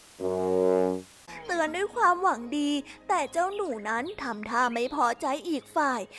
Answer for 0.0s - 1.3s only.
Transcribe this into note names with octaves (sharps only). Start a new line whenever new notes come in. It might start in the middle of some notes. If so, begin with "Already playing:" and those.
F#2